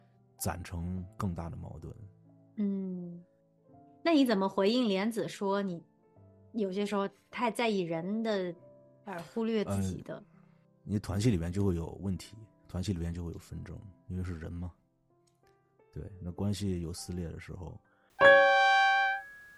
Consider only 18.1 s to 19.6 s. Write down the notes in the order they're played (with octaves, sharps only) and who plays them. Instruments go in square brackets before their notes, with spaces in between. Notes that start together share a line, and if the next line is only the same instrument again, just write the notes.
[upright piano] C#5 G#6 [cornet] G5